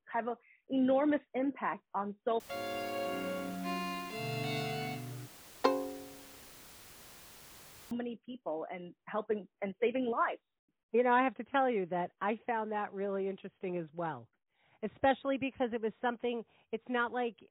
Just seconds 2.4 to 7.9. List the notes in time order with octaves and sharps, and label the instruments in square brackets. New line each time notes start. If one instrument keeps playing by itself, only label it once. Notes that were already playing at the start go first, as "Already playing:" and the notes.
[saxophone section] G#2 B2 C#5 [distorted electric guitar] F5
[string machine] F#3 C#4
[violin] F4
[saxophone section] G2 A3 [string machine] B2 D3 [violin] F5 E6
[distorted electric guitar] F#5
[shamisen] C#3 F#4 C5